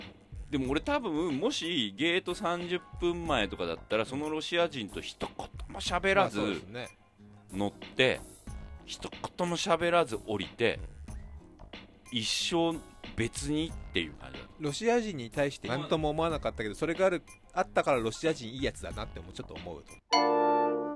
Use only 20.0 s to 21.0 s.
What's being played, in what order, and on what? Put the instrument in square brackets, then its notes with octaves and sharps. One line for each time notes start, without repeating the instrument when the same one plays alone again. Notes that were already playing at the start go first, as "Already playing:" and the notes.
[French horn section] D2 F4 A#4 [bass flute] D4 [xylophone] F5 F#5 B5 [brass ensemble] A5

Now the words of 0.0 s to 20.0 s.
でも俺多分もしゲート30分前とかだったらそのロシア人と一言も喋らず 乗って一言も喋らず降りて一生別にっていう感じロシア人に対して何とも思わなかったけどそれがあるあったからロシア人いいやつだなってもちょっと思うとか。